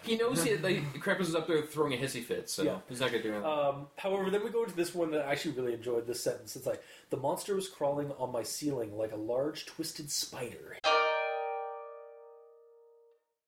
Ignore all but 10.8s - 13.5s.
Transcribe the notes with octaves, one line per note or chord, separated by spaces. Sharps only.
A#4 D5 D#5 G5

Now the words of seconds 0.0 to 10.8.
He knows he, like, Krampus is up there throwing a hissy fit, so Yeah. he's not gonna do anything. Um, however, then we go into this one that I actually really enjoyed. This sentence. It's like the monster was crawling on my ceiling like a large twisted spider.